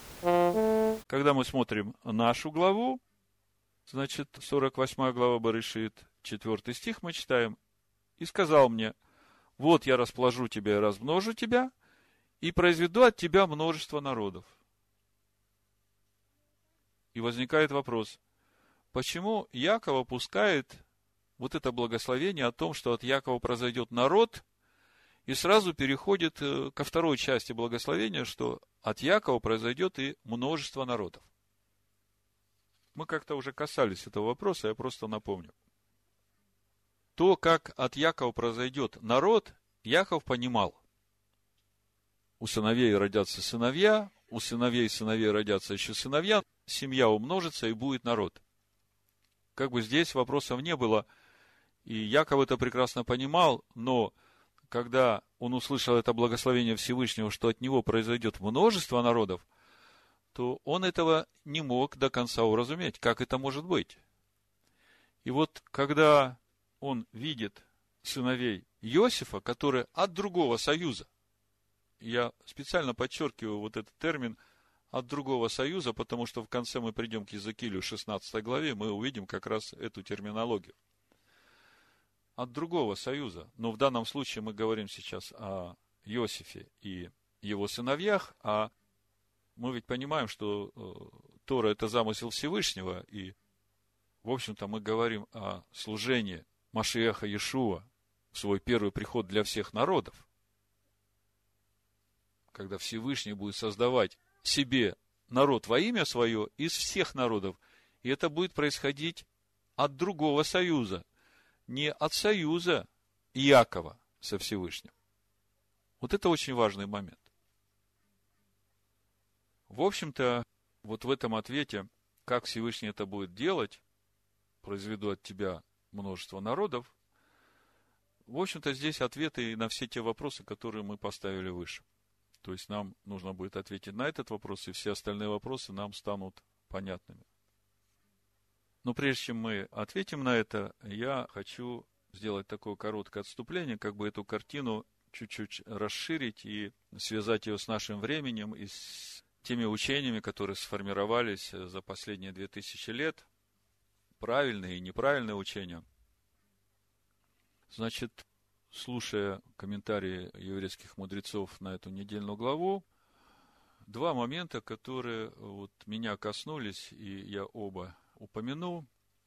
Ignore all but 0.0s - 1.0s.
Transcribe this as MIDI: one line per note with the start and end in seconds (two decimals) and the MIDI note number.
0.24 0.49 53
0.55 0.92 57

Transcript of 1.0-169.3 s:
Когда мы смотрим нашу главу, Значит, 48 глава Барышит, 4 стих мы читаем. «И сказал мне, вот я расположу тебя и размножу тебя, и произведу от тебя множество народов». И возникает вопрос, почему Яков опускает вот это благословение о том, что от Якова произойдет народ, и сразу переходит э, ко второй части благословения, что от Якова произойдет и множество народов. Мы как-то уже касались этого вопроса, я просто напомню. то, как от Якова произойдет народ, Яков понимал. У сыновей родятся сыновья, у сыновей сыновей родятся еще сыновья, семья умножится и будет народ. Как бы здесь вопросов не было, и Яков это прекрасно понимал, но когда он услышал это благословение Всевышнего, что от него произойдет множество народов, то он этого не мог до конца уразуметь, как это может быть. И вот когда он видит сыновей Иосифа, которые от другого союза, я специально подчеркиваю вот этот термин от другого союза, потому что в конце мы придем к Языкилю 16 главе, мы увидим как раз эту терминологию. От другого союза. Но в данном случае мы говорим сейчас о Иосифе и его сыновьях, а мы ведь понимаем, что э, Тора– это замысел Всевышнего, и, в общем-то, мы говорим о служении Машиеха Иешуа в свой первый приход для всех народов. Когда Всевышний будет создавать себе народ во имя свое из всех народов, и это будет происходить от другого союза, не от союза Иакова со Всевышним. Вот это очень важный момент. В общем-то, вот в этом ответе, как Всевышний это будет делать, произведу от тебя множество народов, в общем-то, здесь ответы на все те вопросы, которые мы поставили выше. То есть нам нужно будет ответить на этот вопрос, и все остальные вопросы нам станут понятными. Но прежде чем мы ответим на это, я хочу сделать такое короткое отступление, как бы эту картину чуть-чуть расширить и связать ее с нашим временем и с теми учениями, которые сформировались за последние две тысячи лет, правильные и неправильные учения. Значит, слушая комментарии еврейских мудрецов на эту недельную главу, два момента, которые вот меня коснулись, и я оба упомяну,